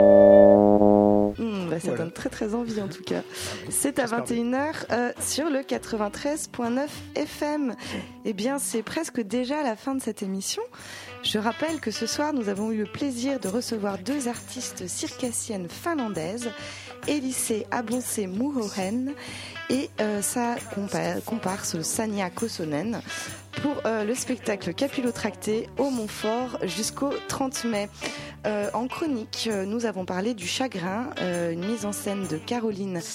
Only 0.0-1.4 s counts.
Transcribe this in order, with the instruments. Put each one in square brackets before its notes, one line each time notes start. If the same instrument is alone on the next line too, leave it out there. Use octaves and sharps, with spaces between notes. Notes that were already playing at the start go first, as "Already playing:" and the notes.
Already playing: [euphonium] G#2 [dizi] D5
[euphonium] G#2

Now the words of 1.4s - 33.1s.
Hmm, bah, ça Voilà. donne très très envie en tout cas. C'est à j'espère 21h euh, sur le 93.9 FM. Eh bien, c'est presque déjà la fin de cette émission. Je rappelle que ce soir, nous avons eu le plaisir de recevoir deux artistes circassiennes finlandaises, Elise Abonse Muhohen et euh, sa compa- comparse Sania Kosonen pour euh, le spectacle Capillotracté au Montfort jusqu'au 30 mai. Euh, en chronique, euh, nous avons parlé du Chagrin, une mise en scène de Caroline